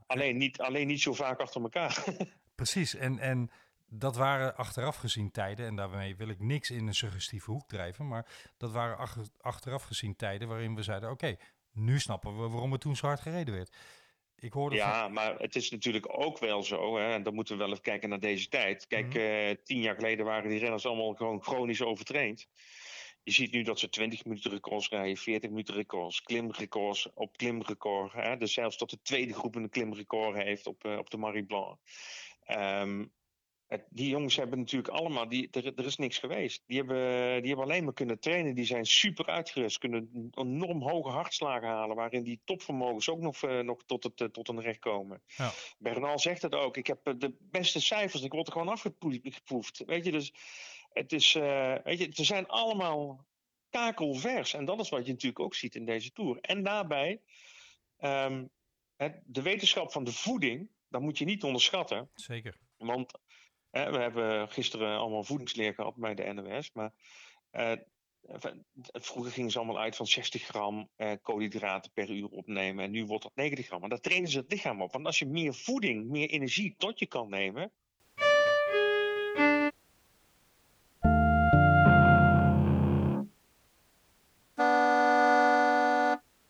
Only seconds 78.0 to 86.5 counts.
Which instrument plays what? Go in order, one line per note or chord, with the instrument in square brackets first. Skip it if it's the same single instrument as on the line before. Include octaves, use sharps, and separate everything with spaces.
[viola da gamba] D5
G#4
D4
[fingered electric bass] D#2 A3 [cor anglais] F5
[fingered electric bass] F2 D3
[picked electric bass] C#3 F3 G#3
[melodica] B3 D4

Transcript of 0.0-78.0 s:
Alleen niet, alleen niet zo vaak achter elkaar. Precies, en, en dat waren achteraf gezien tijden, en daarmee wil ik niks in een suggestieve hoek drijven, maar dat waren ach, achteraf gezien tijden waarin we zeiden, oké, okay, nu snappen we waarom het toen zo hard gereden werd. Ik hoorde ja, van... maar het is natuurlijk ook wel zo, hè, en dan moeten we wel even kijken naar deze tijd. Kijk, mm -hmm. uh, tien jaar geleden waren die renners allemaal gewoon chronisch overtraind. Je ziet nu dat ze 20 minuten records rijden, 40 minuten records, klimrecords op klimrecord. Hè? Dus zelfs tot de tweede groep een klimrecord heeft op, uh, op de Marie Blanc. Um, die jongens hebben natuurlijk allemaal, die, er, er, is niks geweest. Die hebben, die hebben alleen maar kunnen trainen. Die zijn super uitgerust, kunnen enorm hoge hartslagen halen, waarin die topvermogens ook nog, uh, nog tot, het, uh, tot een recht komen. Ja. Bernal zegt het ook. Ik heb de beste cijfers, ik word er gewoon afgeproefd. Weet je, dus het is, uh, weet je, ze zijn allemaal kakelvers. En dat is wat je natuurlijk ook ziet in deze tour. En daarbij, um, het, de wetenschap van de voeding, dat moet je niet onderschatten. Zeker. Want we hebben gisteren allemaal voedingsleer gehad bij de NOS. Maar uh, vroeger gingen ze allemaal uit van 60 gram uh, koolhydraten per uur opnemen. En nu wordt dat 90 gram. Maar daar trainen ze het lichaam op. Want als je meer voeding, meer energie tot je kan nemen.